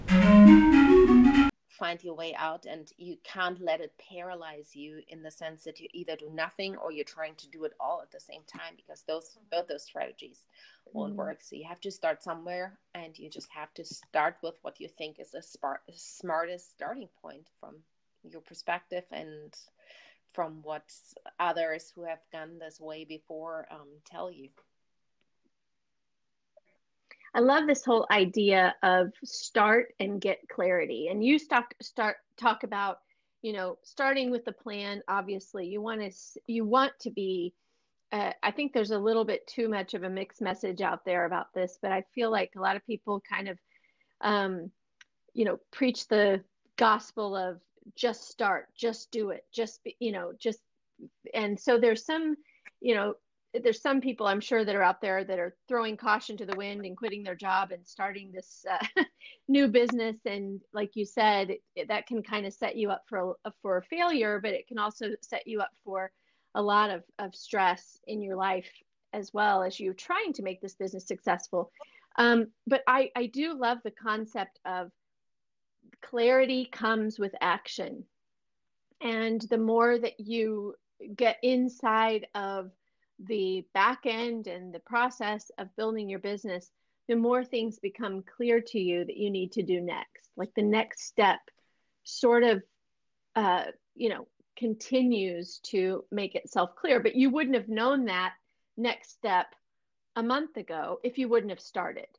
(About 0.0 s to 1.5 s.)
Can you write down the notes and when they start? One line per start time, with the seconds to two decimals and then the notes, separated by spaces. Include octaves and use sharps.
0.09 F#3
0.21 G#3
0.46 D#4
0.72 C#4
0.89 F#4
1.07 B3
1.23 C#4
1.34 C#4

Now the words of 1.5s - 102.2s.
find your way out and you can't let it paralyze you in the sense that you either do nothing or you're trying to do it all at the same time because those mm-hmm. both those strategies won't mm-hmm. work so you have to start somewhere and you just have to start with what you think is the smartest starting point from your perspective and from what others who have gone this way before um, tell you. I love this whole idea of start and get clarity. And you start start talk about, you know, starting with the plan. Obviously, you want to you want to be. Uh, I think there's a little bit too much of a mixed message out there about this, but I feel like a lot of people kind of, um, you know, preach the gospel of just start, just do it, just be, you know, just and so there's some, you know, there's some people I'm sure that are out there that are throwing caution to the wind and quitting their job and starting this uh, new business. And like you said, it, that can kind of set you up for a, for failure, but it can also set you up for a lot of, of stress in your life as well as you trying to make this business successful. Um, but I, I do love the concept of clarity comes with action. And the more that you get inside of the back end and the process of building your business, the more things become clear to you that you need to do next. Like the next step sort of, uh, you know, continues to make itself clear. But you wouldn't have known that next step a month ago if you wouldn't have started.